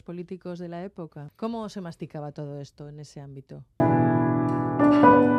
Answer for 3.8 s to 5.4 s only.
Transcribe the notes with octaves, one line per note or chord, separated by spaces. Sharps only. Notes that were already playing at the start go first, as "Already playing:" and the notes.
Already playing: B2 D3 E3 B3 D4 E4
D4 D5
B3 B4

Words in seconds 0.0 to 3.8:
políticos de la época? ¿Cómo se masticaba todo esto en ese ámbito?